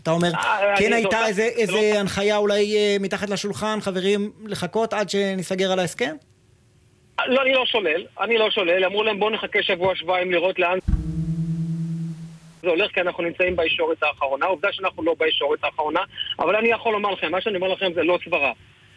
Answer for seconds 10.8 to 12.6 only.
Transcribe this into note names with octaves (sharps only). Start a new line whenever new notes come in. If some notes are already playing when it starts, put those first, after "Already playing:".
D#3 E3